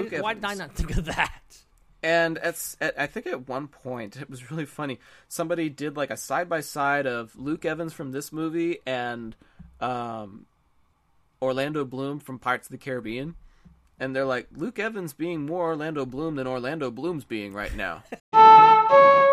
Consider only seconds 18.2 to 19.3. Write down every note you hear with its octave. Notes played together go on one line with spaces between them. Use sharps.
A4
C#5